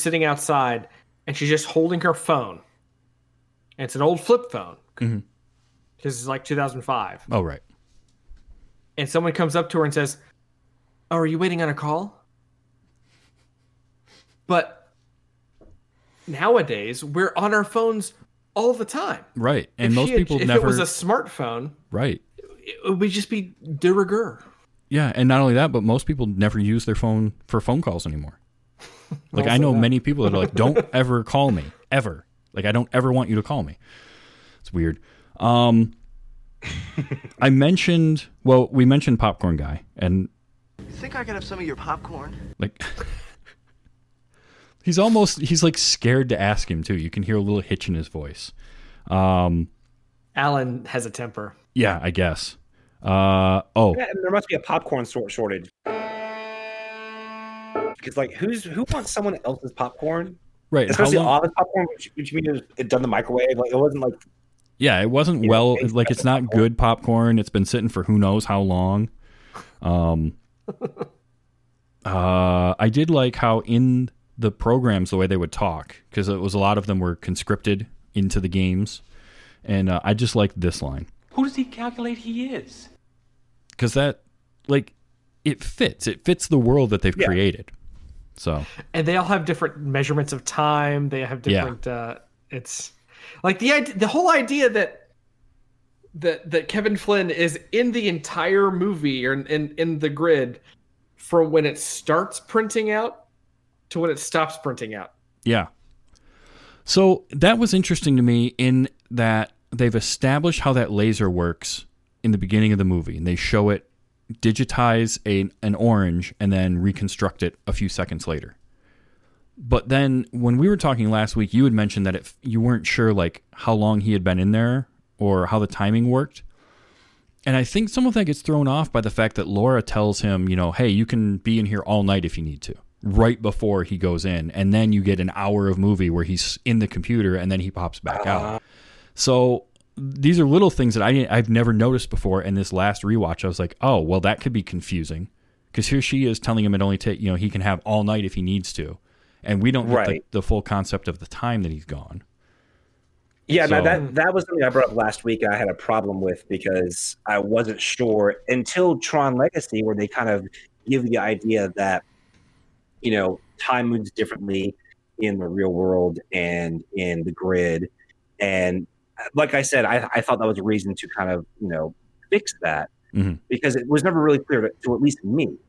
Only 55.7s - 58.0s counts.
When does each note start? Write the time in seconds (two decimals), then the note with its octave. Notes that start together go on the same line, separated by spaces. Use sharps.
55.86 A3 A4
57.75 A4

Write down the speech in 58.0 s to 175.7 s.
because, like, who's who wants someone else's popcorn? right. Especially long- office popcorn, which, which means it done the microwave. Like, it wasn't like Yeah, it wasn't You know, well. Like it's not good popcorn. It's been sitting for who knows how long. Um, uh, I did like how in the programs the way they would talk because it was a lot of them were conscripted into the games, and uh, I just liked this line Who does he calculate he is? because that like it fits. It fits the world that they've Yeah. created. So and they all have different measurements of time. They have Yeah. different. Uh, it's like the the whole idea that that that Kevin Flynn is in the entire movie or in, in in the grid from when it starts printing out to when it stops printing out. Yeah. So that was interesting to me in that they've established how that laser works in the beginning of the movie, and they show it digitize a, an orange and then reconstruct it a few seconds later. But then when we were talking last week, you had mentioned that it, you weren't sure like how long he had been in there or how the timing worked. And I think some of that gets thrown off by the fact that Laura tells him, you know, hey, you can be in here all night if you need to, right before he goes in. And then you get an hour of movie where he's in the computer and then he pops back out. Uh-huh. So these are little things that I, I've never noticed before. In this last rewatch, I was like, oh, well, that could be confusing. Because here she is telling him it only take, you know, he can have all night if he needs to. And we don't get Right. the, the full concept of the time that he's gone. Yeah, So- that that was something I brought up last week. I had a problem with because I wasn't sure until Tron Legacy, where they kind of give the idea that you know time moves differently in the real world and in the grid, and like I said, I, I thought that was a reason to kind of you know fix that Mhm. because it was never really clear to, to at least me.